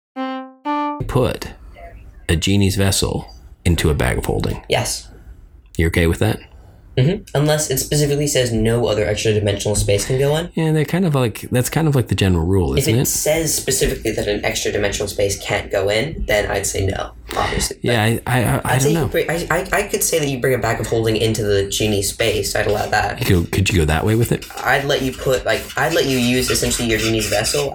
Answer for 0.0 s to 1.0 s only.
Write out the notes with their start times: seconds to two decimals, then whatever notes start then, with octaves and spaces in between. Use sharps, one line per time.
0.17 C4
0.66 D4